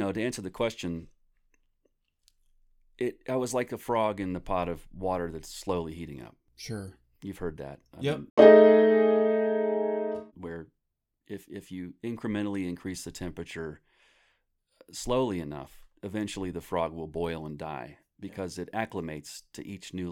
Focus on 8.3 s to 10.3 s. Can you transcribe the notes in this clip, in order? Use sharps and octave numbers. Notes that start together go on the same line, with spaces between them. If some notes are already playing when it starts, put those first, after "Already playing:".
A3 D#4 G#4 D#5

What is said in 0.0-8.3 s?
know, to answer the question, it I was like a frog in the pot of water that's slowly heating up. Sure. You've heard that. Yep. mean,